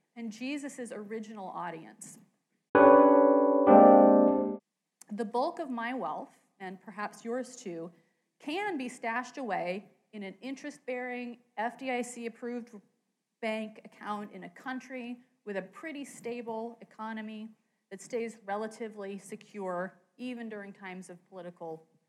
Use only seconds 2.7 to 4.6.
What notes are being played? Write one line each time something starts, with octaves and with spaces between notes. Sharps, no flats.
C#4 D4 G4 A4 B4 C#5
G#3 A#3 C4 D4 G4